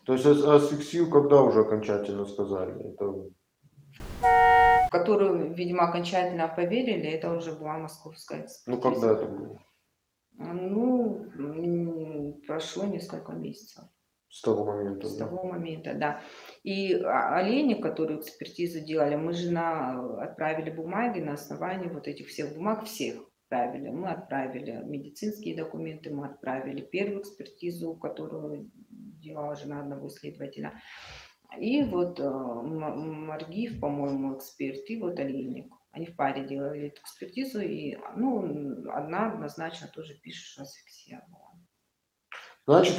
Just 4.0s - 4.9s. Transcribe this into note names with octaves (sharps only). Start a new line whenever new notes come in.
A#4 F#5